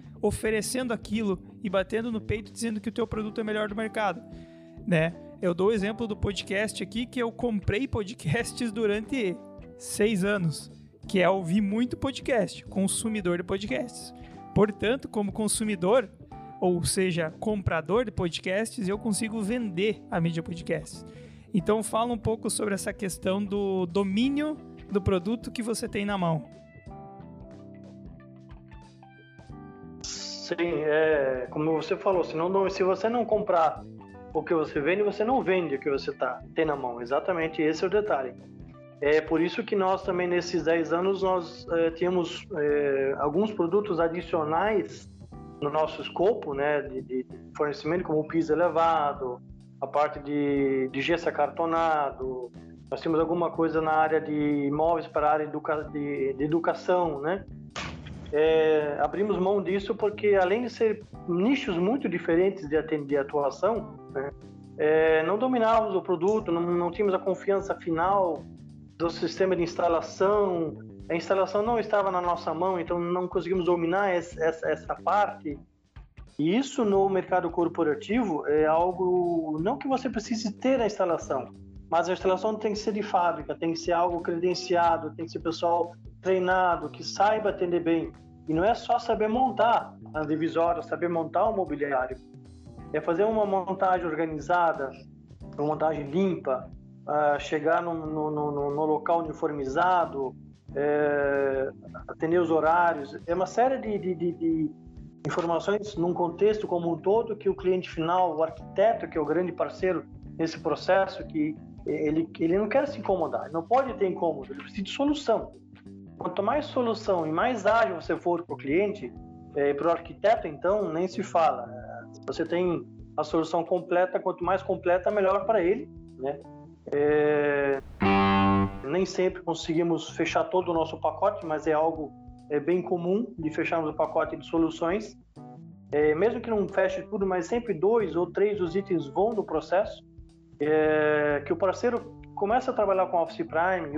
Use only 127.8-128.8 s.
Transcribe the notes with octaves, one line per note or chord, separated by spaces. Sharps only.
G2 G4